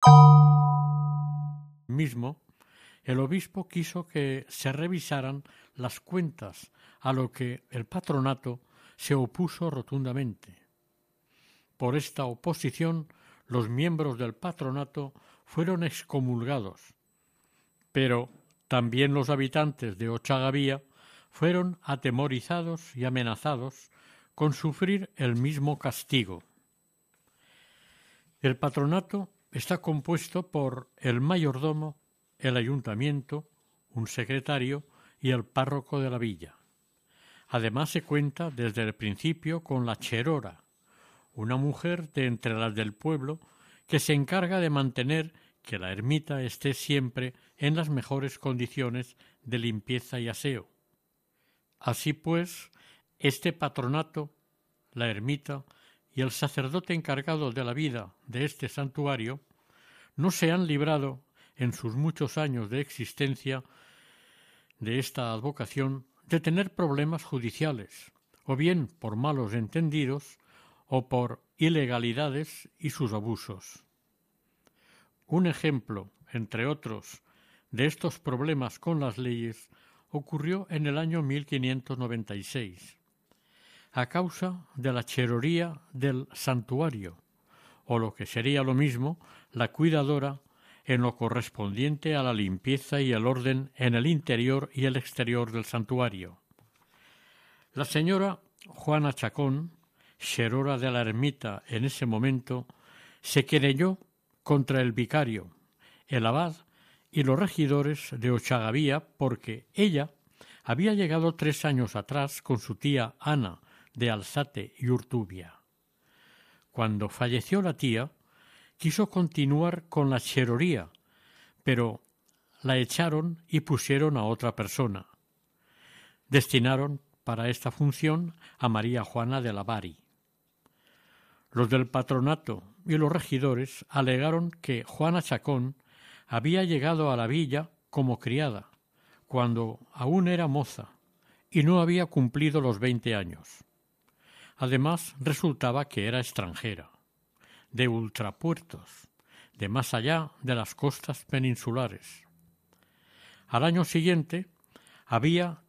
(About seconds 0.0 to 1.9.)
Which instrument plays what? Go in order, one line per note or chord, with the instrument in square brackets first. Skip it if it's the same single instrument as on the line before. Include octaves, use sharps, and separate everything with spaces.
[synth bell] D3 F#5 B5 D#6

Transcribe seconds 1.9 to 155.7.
mismo, el obispo quiso que se revisaran las cuentas, a lo que el patronato se opuso rotundamente. Por esta oposición, los miembros del patronato fueron excomulgados, pero también los habitantes de Ochagavía fueron atemorizados y amenazados con sufrir el mismo castigo. El patronato está compuesto por el mayordomo, el ayuntamiento, un secretario y el párroco de la villa. Además se cuenta desde el principio con la cherora, una mujer de entre las del pueblo que se encarga de mantener que la ermita esté siempre en las mejores condiciones de limpieza y aseo. Así pues, este patronato, la ermita y el sacerdote encargado de la vida de este santuario no se han librado en sus muchos años de existencia de esta advocación de tener problemas judiciales, o bien por malos entendidos, o por ilegalidades y sus abusos. Un ejemplo, entre otros, de estos problemas con las leyes ocurrió en el año 1596, a causa de la cheroría del santuario, o lo que sería lo mismo, la cuidadora en lo correspondiente a la limpieza y el orden en el interior y el exterior del santuario. La señora Juana Chacón, cherora de la ermita en ese momento, se querelló contra el vicario, el abad y los regidores de Ochagavía porque ella había llegado tres años atrás con su tía Ana de Alzate y Urtubia. Cuando falleció la tía, quiso continuar con la cheroría, pero la echaron y pusieron a otra persona. Destinaron para esta función a María Juana de la Bari. Los del patronato y los regidores alegaron que Juana Chacón había llegado a la villa como criada, cuando aún era moza, y no había cumplido los veinte años. Además, resultaba que era extranjera de ultrapuertos, de más allá de las costas peninsulares. Al año siguiente había